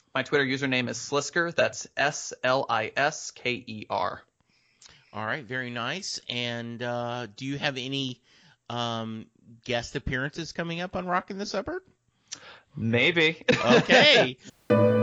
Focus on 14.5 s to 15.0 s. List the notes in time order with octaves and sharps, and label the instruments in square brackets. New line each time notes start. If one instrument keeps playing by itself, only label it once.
[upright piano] A2 B4 D5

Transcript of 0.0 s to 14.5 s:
my Twitter username is Slisker. That's S L I S K E R. All right, very nice. And uh, do you have any um, guest appearances coming up on Rock in the Suburb? Maybe. Okay.